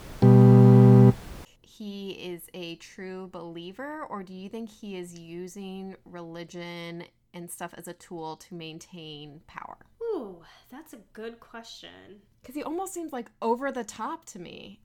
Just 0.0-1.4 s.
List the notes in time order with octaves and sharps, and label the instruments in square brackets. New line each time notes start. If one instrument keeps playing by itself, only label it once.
[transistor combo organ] B2 G3